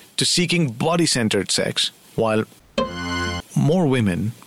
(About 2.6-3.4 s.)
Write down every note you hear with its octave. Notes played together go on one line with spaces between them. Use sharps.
F2 C5 C6 F#6